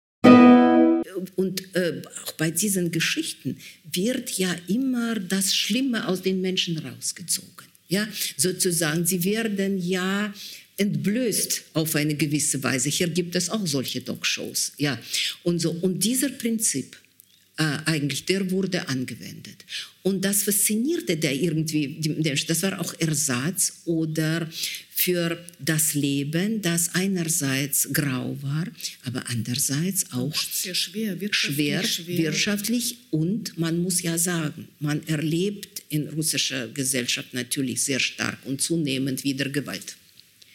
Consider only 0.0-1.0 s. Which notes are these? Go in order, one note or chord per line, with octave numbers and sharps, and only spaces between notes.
B3 E4 B4 D#5 E5